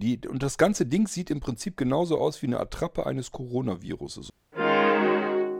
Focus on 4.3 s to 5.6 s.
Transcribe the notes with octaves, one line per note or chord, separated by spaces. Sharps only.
D#3 G#3 C#4 F4
F#4